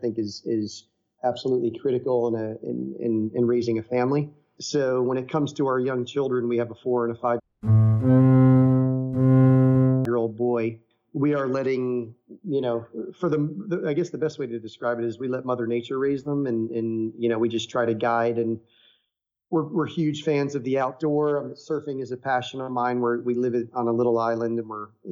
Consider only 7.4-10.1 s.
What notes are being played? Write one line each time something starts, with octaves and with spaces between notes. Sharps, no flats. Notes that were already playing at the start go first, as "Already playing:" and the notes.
A2
C3
C3